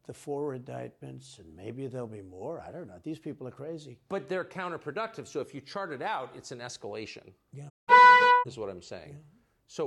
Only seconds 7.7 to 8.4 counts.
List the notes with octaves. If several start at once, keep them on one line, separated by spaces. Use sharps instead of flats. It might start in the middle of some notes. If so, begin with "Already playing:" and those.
B4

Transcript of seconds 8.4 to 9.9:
Is what I'm saying. So